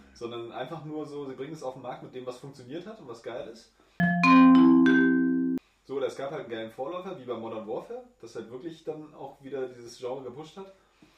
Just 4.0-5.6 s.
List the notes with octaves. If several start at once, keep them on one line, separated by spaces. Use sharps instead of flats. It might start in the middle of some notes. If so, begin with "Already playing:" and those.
Already playing: F3
C4
E4
G4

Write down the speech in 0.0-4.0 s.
Sondern einfach nur so, sie bringen es auf den Markt mit dem, was funktioniert hat und was geil ist.